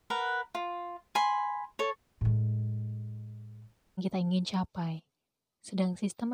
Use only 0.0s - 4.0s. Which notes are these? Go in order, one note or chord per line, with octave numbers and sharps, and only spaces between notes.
A#4 B4 F#5
F4
G#5 B5 C6
A4 C#5
A2 G#3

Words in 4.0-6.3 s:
kita ingin capai. Sedang sistem